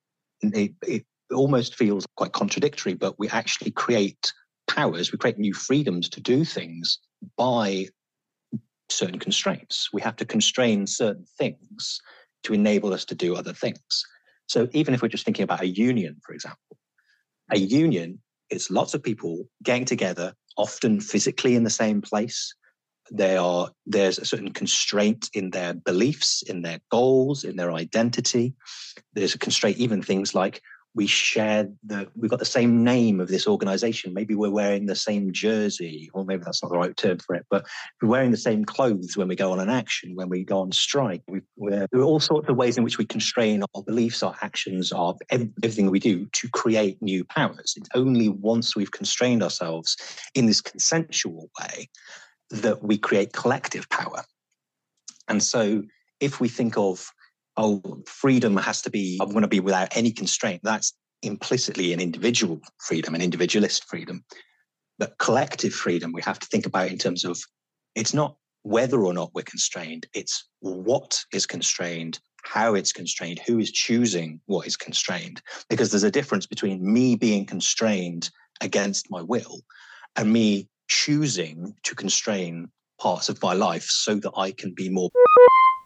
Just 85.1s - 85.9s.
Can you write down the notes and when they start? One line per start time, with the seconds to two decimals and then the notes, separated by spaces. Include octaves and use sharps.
85.15 B4
85.26 D#6
85.37 B4
85.48 C6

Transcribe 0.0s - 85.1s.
it, it almost feels quite contradictory, but we actually create powers, we create new freedoms to do things by certain constraints. We have to constrain certain things to enable us to do other things. So even if we're just thinking about a union, for example, a union is lots of people getting together, often physically in the same place. They are, there's a certain constraint in their beliefs, in their goals, in their identity. There's a constraint, even things like we share the we've got the same name of this organization. Maybe we're wearing the same jersey or maybe that's not the right term for it but we're wearing the same clothes when we go on an action when we go on strike. We, there are all sorts of ways in which we constrain our beliefs our actions our everything we do to create new powers. It's only once we've constrained ourselves in this consensual way that we create collective power. And so if we think of oh, freedom has to be, I'm going to be without any constraint. That's implicitly an individual freedom, an individualist freedom. But collective freedom, we have to think about in terms of it's not whether or not we're constrained, it's what is constrained, how it's constrained, who is choosing what is constrained. Because there's a difference between me being constrained against my will and me choosing to constrain parts of my life so that I can be more